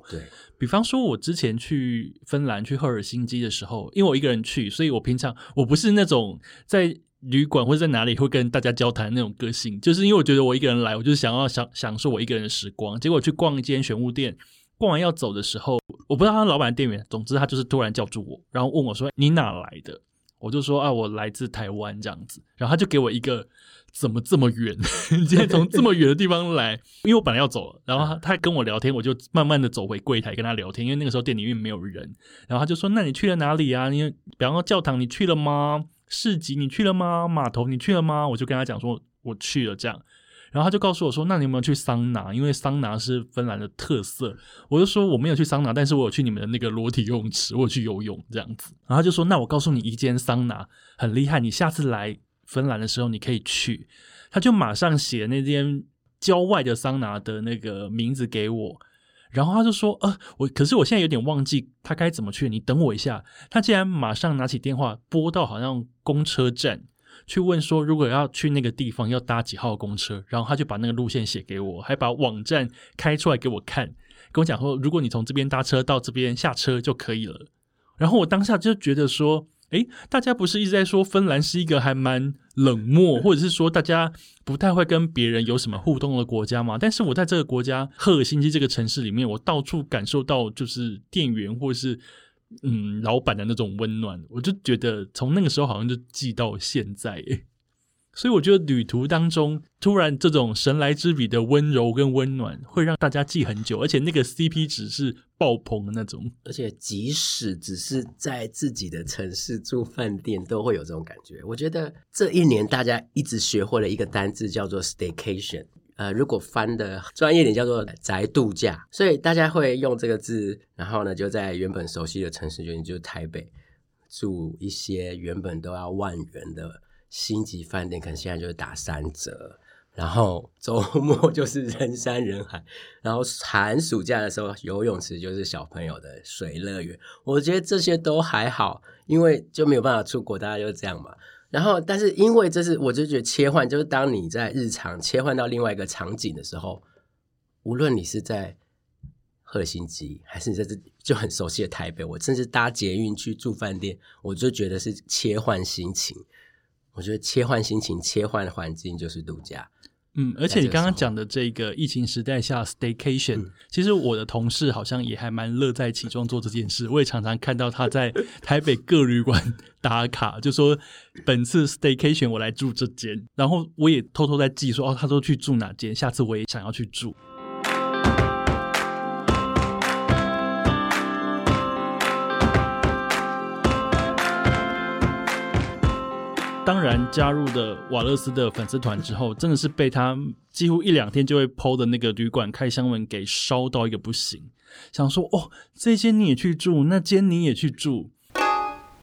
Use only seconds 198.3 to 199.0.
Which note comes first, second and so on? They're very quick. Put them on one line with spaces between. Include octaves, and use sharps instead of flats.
F#4 D4 G#4